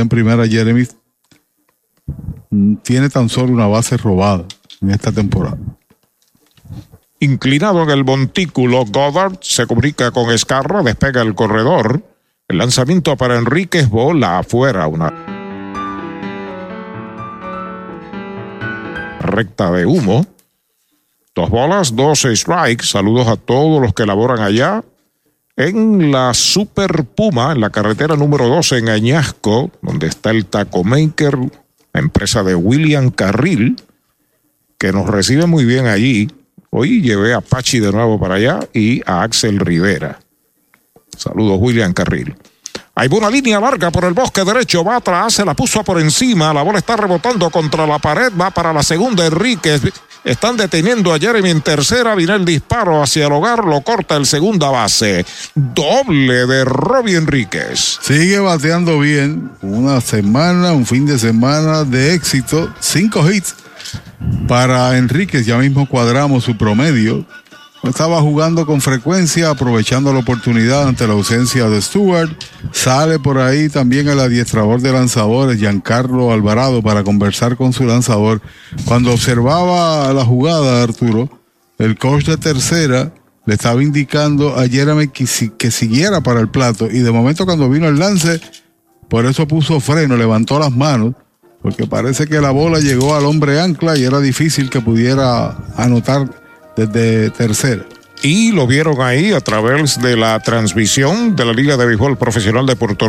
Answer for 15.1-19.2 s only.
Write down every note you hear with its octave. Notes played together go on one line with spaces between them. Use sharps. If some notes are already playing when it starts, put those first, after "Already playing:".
Already playing: E3 E6
G3
G2
G2 D6
E3
G3
F#3
A3
A2
A2 D6
F#3 D6
E6
A3
E3
G3
A2
A2 F#6
E3
G6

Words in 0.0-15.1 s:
en primera, Jeremy, tiene tan solo una base robada en esta temporada. Inclinado en el montículo, Goddard se comunica con Escarra, despega el corredor. El lanzamiento para Enríquez, bola afuera, una